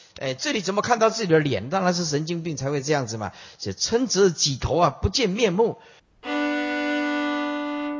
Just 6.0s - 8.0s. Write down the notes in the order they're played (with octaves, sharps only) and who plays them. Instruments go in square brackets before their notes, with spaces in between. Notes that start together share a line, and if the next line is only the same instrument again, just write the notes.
[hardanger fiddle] B3 D4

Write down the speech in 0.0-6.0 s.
哎，这里怎么看到自己的脸？当然是神经病才会这样子嘛。这撑着几头啊，不见面目，